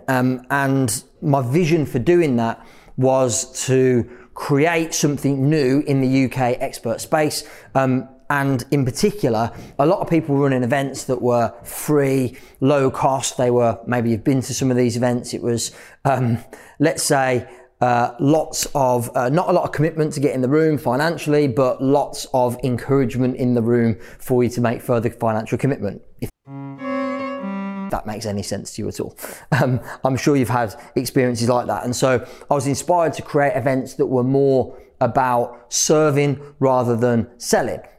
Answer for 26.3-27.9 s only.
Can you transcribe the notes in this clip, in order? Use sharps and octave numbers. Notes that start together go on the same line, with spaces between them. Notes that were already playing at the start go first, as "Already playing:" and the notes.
C#3
C4 C#5
G3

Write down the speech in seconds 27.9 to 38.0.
that makes any sense to you at all. Um, I'm sure you've had experiences like that. And so I was inspired to create events that were more about serving rather than selling